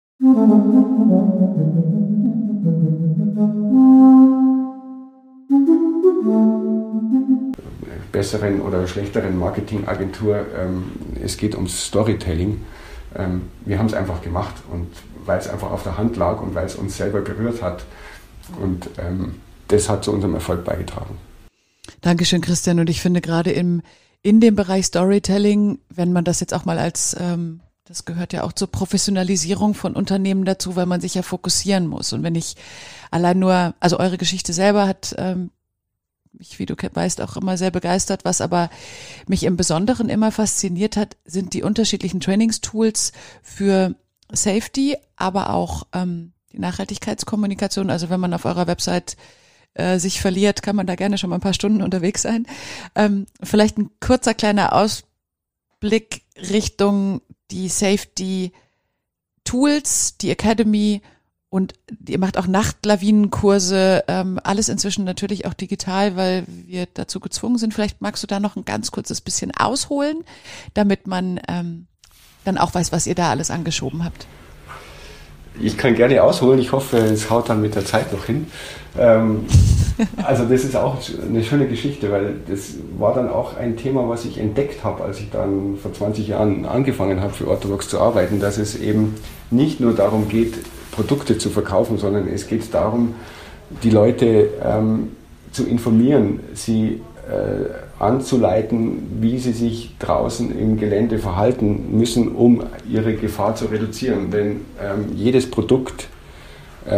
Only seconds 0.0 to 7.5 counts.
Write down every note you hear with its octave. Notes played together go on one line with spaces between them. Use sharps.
C4
A3
G#3
C4
A3
F#3
G#3
F#3
D#3
E3
G#3
G#3
C4
A3
G#3
E3
D#3
E3
G#3
G#3
C4
C#4
E4
F#4
A3
A3
C4
C4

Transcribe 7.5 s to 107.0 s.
besseren oder schlechteren Marketingagentur. Ähm, es geht ums Storytelling. Ähm, wir haben es einfach gemacht und weil es einfach auf der Hand lag und weil es uns selber berührt hat. Und ähm, das hat zu unserem Erfolg beigetragen. Dankeschön, Christian. Und ich finde gerade im, in dem Bereich Storytelling, wenn man das jetzt auch mal als, ähm, das gehört ja auch zur Professionalisierung von Unternehmen dazu, weil man sich ja fokussieren muss. Und wenn ich allein nur, also eure Geschichte selber hat ähm, mich, wie du weißt, auch immer sehr begeistert. Was aber mich im Besonderen immer fasziniert hat, sind die unterschiedlichen Trainingstools für Safety, aber auch ähm, die Nachhaltigkeitskommunikation. Also wenn man auf eurer Website äh, sich verliert, kann man da gerne schon mal ein paar Stunden unterwegs sein. Ähm, vielleicht ein kurzer kleiner Ausblick Richtung die Safety Tools, die Academy und ihr macht auch Nachtlawinenkurse, ähm, alles inzwischen natürlich auch digital, weil wir dazu gezwungen sind. Vielleicht magst du da noch ein ganz kurzes bisschen ausholen, damit man ähm, dann auch weiß, was ihr da alles angeschoben habt. Ich kann gerne ausholen. Ich hoffe, es haut dann mit der Zeit noch hin. Ähm, also das ist auch eine schöne Geschichte, weil das war dann auch ein Thema, was ich entdeckt habe, als ich dann vor 20 Jahren angefangen habe, für Orthodox zu arbeiten, dass es eben nicht nur darum geht, Produkte zu verkaufen, sondern es geht darum, die Leute ähm, zu informieren, sie äh, anzuleiten, wie sie sich draußen im Gelände verhalten müssen, um ihre Gefahr zu reduzieren. Denn ähm, jedes Produkt